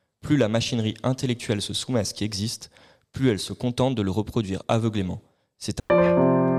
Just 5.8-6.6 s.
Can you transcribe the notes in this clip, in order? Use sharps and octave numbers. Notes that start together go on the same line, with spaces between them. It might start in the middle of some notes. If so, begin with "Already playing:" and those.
F3 D5
C5
D5
C3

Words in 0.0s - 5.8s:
Plus la machinerie intellectuelle se soumet à ce qui existe, plus elle se contente de le reproduire aveuglément. C'est